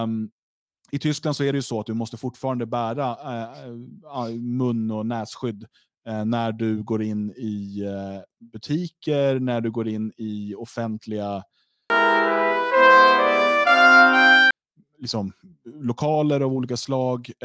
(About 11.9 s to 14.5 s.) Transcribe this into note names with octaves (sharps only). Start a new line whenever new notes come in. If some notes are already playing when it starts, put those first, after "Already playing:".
Already playing: G#3 B3 E4 G4 A#4
B4
G#3 B3 E4 G4 C5
D5
C4 D#4 F#4 F5
G5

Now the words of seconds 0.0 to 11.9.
Um, i Tyskland så är det ju så att du måste fortfarande bära äh, mun och nässkydd äh, när du går in i äh, butiker, när du går in i offentliga